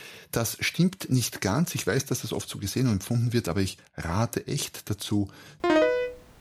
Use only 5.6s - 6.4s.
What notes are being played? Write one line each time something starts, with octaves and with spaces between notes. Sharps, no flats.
F4
D#4
D#5
B4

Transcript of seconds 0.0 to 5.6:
Das stimmt nicht ganz. Ich weiß, dass das oft so gesehen und empfunden wird, aber ich rate echt dazu,